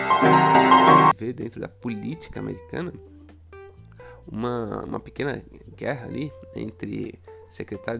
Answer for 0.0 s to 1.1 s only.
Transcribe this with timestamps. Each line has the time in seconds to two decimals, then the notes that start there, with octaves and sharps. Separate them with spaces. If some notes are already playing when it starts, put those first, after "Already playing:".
Already playing: C2
0.10 C6
0.22 C3 D#3 F#3
0.33 A#5
0.54 C2 A#5
0.71 C6
0.87 C3 D#3 F#3 C#6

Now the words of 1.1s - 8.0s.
ver dentro da política americana uma, uma pequena guerra ali entre secretário